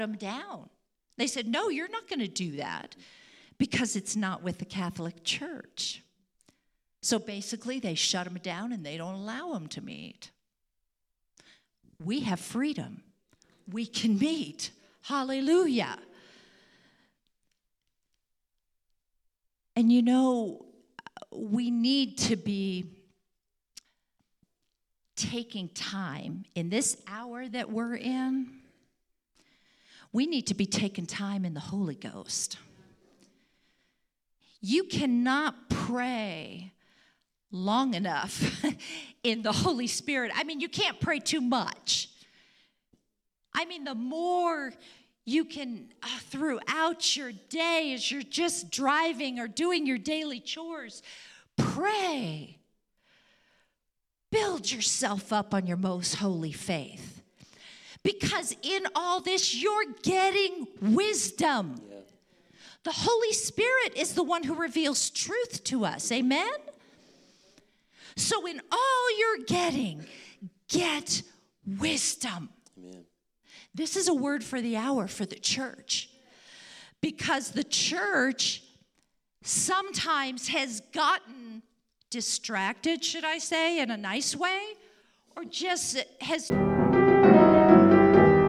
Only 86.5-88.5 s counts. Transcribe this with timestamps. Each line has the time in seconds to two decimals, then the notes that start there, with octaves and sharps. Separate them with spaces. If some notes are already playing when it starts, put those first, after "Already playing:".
Already playing: E1 E2 D#3 G3 G4
86.78 E2 C3 F#3
86.93 G4
87.08 G4
87.23 G1 G2 E3 G3 F#4
87.33 D#4
87.39 E4
87.53 D#4
87.68 G1 G2 F#3 E4
87.91 G4
88.13 E2 D#3 G3 G4